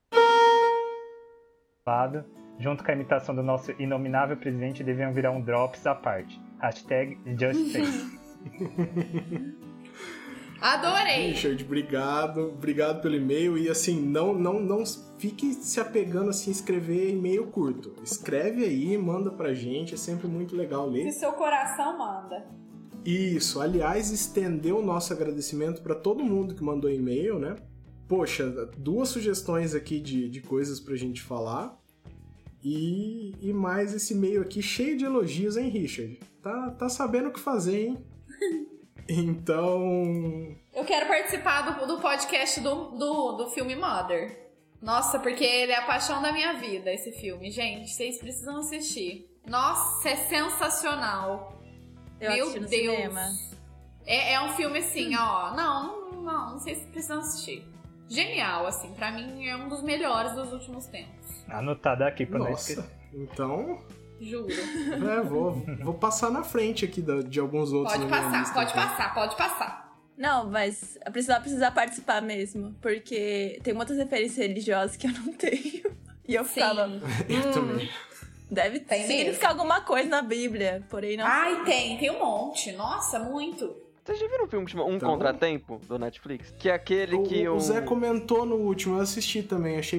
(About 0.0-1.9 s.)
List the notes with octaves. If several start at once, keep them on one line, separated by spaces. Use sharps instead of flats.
A#4